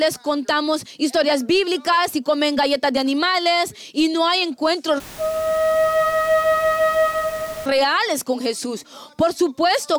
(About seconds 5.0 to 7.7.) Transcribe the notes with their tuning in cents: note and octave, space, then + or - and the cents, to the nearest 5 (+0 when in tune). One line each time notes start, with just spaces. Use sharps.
D#5 +35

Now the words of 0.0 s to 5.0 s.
les contamos historias bíblicas y comen galletas de animales y no hay encuentros